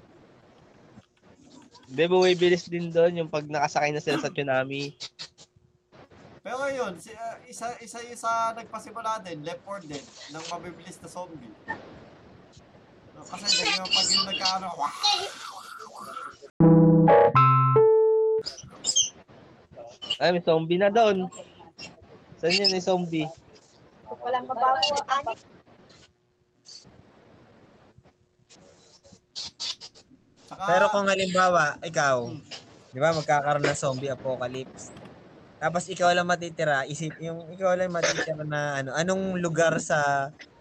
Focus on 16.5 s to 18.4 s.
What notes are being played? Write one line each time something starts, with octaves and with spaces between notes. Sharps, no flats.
E3 G3 D#4 B4
A#4 B4 C#5 D5 E5 G#5
C3 C6 E6
A4